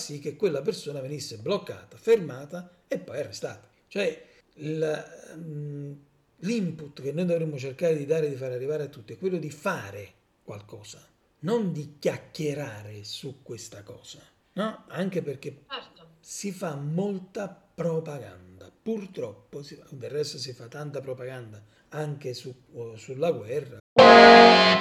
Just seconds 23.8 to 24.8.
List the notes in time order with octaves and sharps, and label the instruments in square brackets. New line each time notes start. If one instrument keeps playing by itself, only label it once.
[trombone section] F#2 G#3 [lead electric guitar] F#3 E5 [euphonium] A#3 [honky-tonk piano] C5 G5